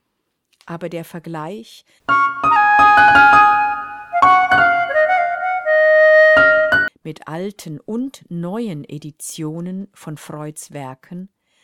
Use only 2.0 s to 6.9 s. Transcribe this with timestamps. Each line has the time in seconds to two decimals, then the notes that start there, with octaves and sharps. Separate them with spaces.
2.09 C#6 F6
2.44 D#6
2.50 A#5
2.56 G#5
2.79 D#6
2.97 F#6
3.08 F#6
3.15 F6
3.33 D#6
4.13 F5
4.22 F#5 C#6
4.49 F#5 F#6
4.58 F5 F6
4.89 C#5
4.93 D#5
5.07 F#5
5.17 F5
5.41 F#5
5.65 D#5
6.37 F6
6.72 F#6